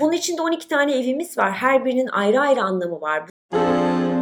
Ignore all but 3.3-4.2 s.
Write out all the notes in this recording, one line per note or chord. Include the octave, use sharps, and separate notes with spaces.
F3 C4 D4 G#4 A4 C5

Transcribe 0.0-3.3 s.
Bunun içinde 12 tane evimiz var. Her birinin ayrı ayrı anlamı var.